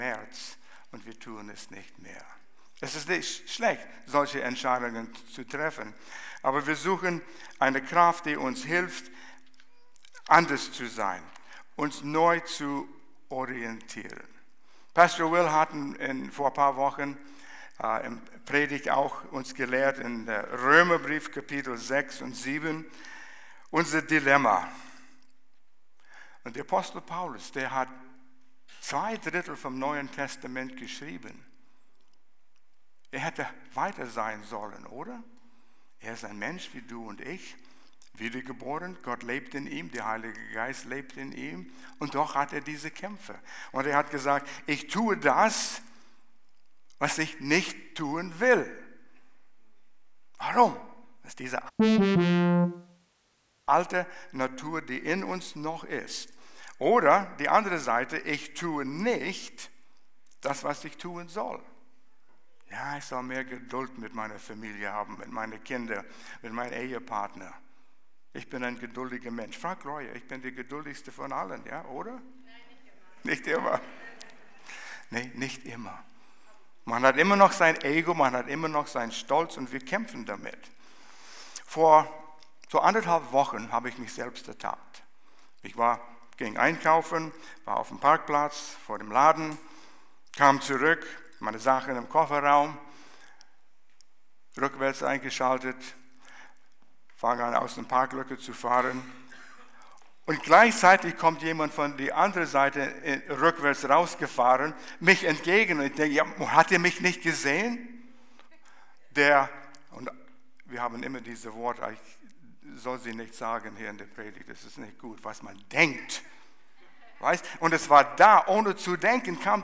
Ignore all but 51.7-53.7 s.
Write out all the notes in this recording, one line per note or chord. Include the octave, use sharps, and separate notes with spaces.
A3
G3
F3